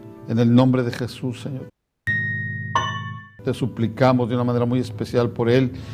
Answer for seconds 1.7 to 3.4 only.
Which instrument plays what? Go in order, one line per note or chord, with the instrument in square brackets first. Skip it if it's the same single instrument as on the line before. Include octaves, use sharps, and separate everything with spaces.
[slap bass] G#2 B2 D#3 [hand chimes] A#6
[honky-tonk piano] C#6 A6 F#7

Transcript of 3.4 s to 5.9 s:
Te suplicamos de una manera muy especial por él,